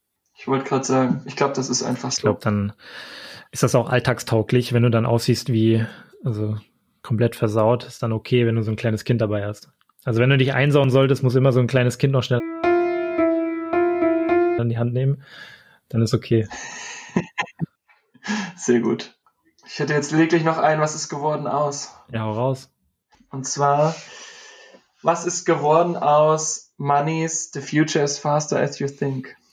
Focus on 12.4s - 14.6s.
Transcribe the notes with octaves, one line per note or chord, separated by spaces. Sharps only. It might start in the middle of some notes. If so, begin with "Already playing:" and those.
Already playing: E4
F4
E4
F4
E4
F4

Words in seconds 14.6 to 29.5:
an die Hand nehmen. Dann ist okay. Sehr gut. Ich hätte jetzt lediglich noch ein, was ist geworden aus? Ja, hau raus. Und zwar, was ist geworden aus Money's The Future is Faster as You Think?